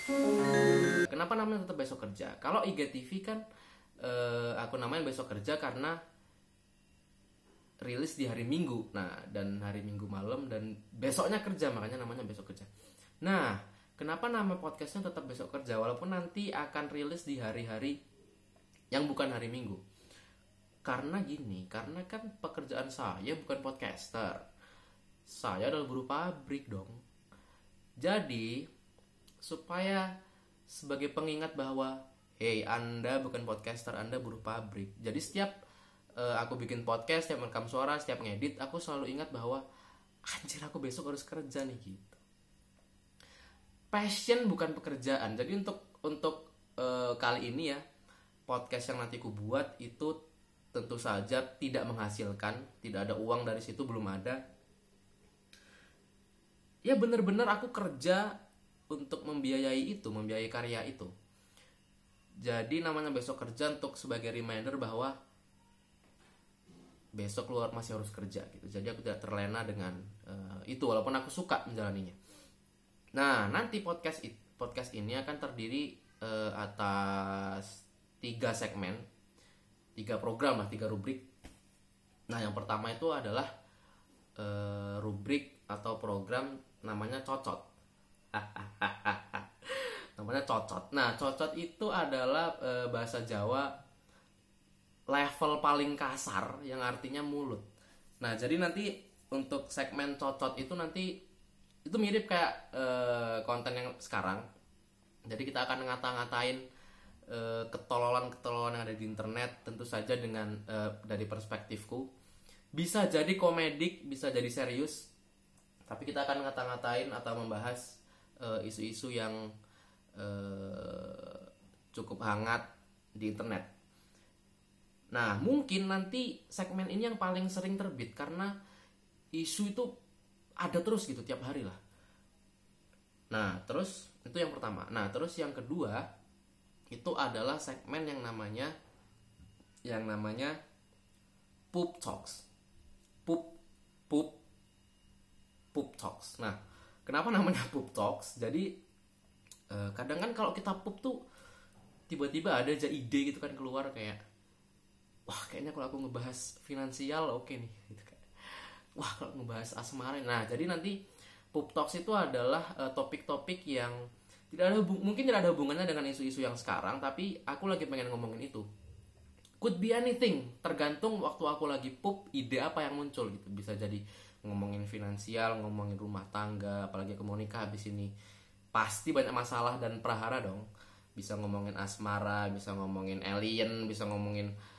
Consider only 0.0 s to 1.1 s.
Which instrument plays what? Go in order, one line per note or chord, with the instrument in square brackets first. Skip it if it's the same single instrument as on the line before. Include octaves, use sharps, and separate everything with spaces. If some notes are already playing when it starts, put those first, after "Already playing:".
Already playing: [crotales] C7
[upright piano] C#4
G#3
C#3
[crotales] A#6
[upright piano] F3 [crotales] G#6
[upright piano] F3
[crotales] G#6
[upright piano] F3 [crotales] G6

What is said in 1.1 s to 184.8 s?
Kenapa namanya tetap besok kerja? Kalau IGTV kan uh, aku namanya besok kerja karena rilis di hari Minggu. Nah, dan hari Minggu malam dan besoknya kerja makanya namanya besok kerja. Nah, kenapa nama podcastnya tetap besok kerja walaupun nanti akan rilis di hari-hari yang bukan hari Minggu? Karena gini, karena kan pekerjaan saya bukan podcaster. Saya adalah buruh pabrik dong. Jadi, supaya sebagai pengingat bahwa hey, Anda bukan podcaster, Anda buruh pabrik. Jadi setiap uh, aku bikin podcast, setiap merekam suara, setiap ngedit, aku selalu ingat bahwa anjir aku besok harus kerja nih gitu. passion bukan pekerjaan. Jadi untuk untuk uh, kali ini ya podcast yang nanti ku buat itu tentu saja tidak menghasilkan tidak ada uang dari situ belum ada. Ya bener-bener aku kerja untuk membiayai itu membiayai karya itu. Jadi namanya besok kerja untuk sebagai reminder bahwa besok keluar masih harus kerja gitu. Jadi aku tidak terlena dengan uh, itu walaupun aku suka menjalaninya. Nah, nanti podcast podcast ini akan terdiri uh, atas tiga segmen, tiga program lah, tiga rubrik. Nah, yang pertama itu adalah uh, rubrik atau program namanya cocot. namanya cocot. Nah, cocot itu adalah uh, bahasa Jawa level paling kasar yang artinya mulut. Nah, jadi nanti untuk segmen cocot itu nanti itu mirip kayak uh, konten yang sekarang. Jadi kita akan ngata-ngatain uh, ketololan-ketololan yang ada di internet tentu saja dengan uh, dari perspektifku. Bisa jadi komedik, bisa jadi serius. Tapi kita akan ngata-ngatain atau membahas isu-isu yang cukup hangat di internet. Nah, mungkin nanti segmen ini yang paling sering terbit karena isu itu ada terus gitu tiap hari lah. Nah, terus itu yang pertama. Nah, terus yang kedua itu adalah segmen yang namanya yang namanya poop talks. Poop poop poop talks. Nah, kenapa namanya poop talks? Jadi eh, kadang kan kalau kita poop tuh tiba-tiba ada aja ide gitu kan keluar kayak wah kayaknya kalau aku ngebahas finansial oke okay nih gitu kan. Wah kalau ngebahas asmara nah jadi nanti Pup Talks itu adalah uh, topik-topik yang tidak ada mungkin tidak ada hubungannya dengan isu-isu yang sekarang tapi aku lagi pengen ngomongin itu. Could be anything tergantung waktu aku lagi pup ide apa yang muncul gitu. Bisa jadi ngomongin finansial ngomongin rumah tangga apalagi aku mau nikah habis ini. Pasti banyak masalah dan prahara dong. Bisa ngomongin asmara bisa ngomongin alien bisa ngomongin